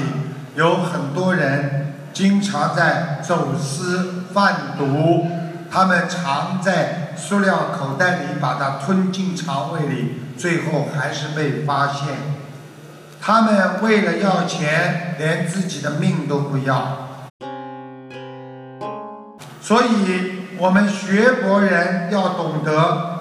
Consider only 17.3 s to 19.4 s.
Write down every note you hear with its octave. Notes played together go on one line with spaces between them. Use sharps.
C3 C#4 A#5
C3 A#4 B4 G#5
G#3 A3 C#4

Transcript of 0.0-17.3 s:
有很多人经常在走私贩毒，他们常在塑料口袋里把它吞进肠胃里，最后还是被发现。他们为了要钱，连自己的命都不要。